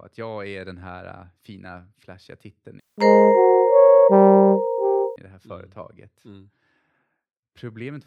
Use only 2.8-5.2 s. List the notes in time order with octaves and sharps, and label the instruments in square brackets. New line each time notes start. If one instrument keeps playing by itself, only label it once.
[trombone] G#3 [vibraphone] A#4 C5 A#5
[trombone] F#4
C#5
G3
G4